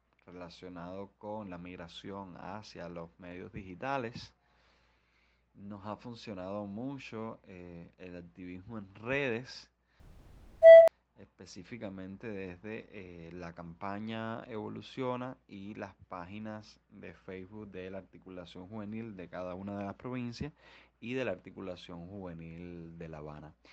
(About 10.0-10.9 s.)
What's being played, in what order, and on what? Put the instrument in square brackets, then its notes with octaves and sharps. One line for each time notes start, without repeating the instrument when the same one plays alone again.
[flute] E5